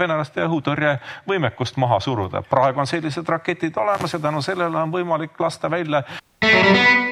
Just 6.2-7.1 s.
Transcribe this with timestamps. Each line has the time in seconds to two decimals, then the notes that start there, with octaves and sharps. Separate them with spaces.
6.43 A3
6.53 F#3
6.64 G3
6.74 B3